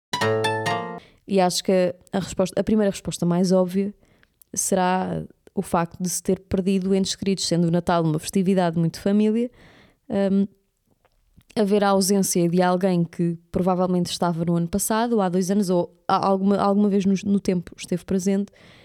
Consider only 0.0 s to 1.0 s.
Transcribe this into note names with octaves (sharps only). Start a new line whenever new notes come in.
B5
A2 A#5
A5
F3 A#3 A#5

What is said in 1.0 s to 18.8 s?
E acho que a, resposta, a primeira resposta mais óbvia será o facto de se ter perdido entes queridos, sendo o Natal uma festividade muito família, um, haver a ausência de alguém que provavelmente estava no ano passado, ou há dois anos, ou alguma, alguma vez no, no tempo esteve presente,